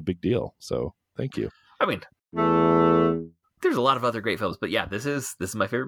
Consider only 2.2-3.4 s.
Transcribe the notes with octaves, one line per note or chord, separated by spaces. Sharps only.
E2 E3 A3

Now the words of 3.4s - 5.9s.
there's a lot of other great films, but yeah, this is this is my favorite